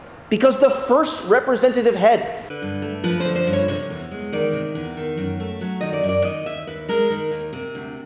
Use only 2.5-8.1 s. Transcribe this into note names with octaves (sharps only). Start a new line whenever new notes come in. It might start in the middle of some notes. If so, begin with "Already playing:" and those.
Already playing: D3 B4
G2
A3
F3 B4
D3 C5
C5
G2
C#5
C3 C#5
E2
G#3
D#3 D5
C3
E2
D#3
F#2
A3
F#3
D#3 D#5
D5
F#2
D5
D#3 D#5
D#2 E5
D#2 B4
G#3 A#4
D#3
D#2
C3
D2